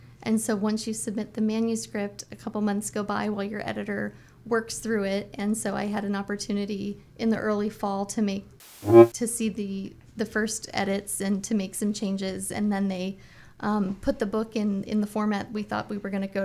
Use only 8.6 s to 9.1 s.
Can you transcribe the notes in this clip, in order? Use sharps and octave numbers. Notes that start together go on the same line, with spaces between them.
G#2
A#2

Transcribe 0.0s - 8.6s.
And so once you submit the manuscript, a couple months go by while your editor works through it, and so I had an opportunity in the early fall to make